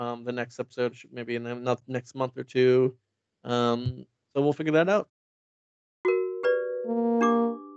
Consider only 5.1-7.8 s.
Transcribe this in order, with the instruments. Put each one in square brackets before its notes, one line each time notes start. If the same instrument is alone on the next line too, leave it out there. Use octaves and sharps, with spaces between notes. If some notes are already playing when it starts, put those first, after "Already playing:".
[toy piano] F#4 A#4
G4 B4 D5
[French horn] A#3
[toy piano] D4 G4 D6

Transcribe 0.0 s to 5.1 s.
Um, the next episode should maybe in the next month or two. Um, so we'll figure that out.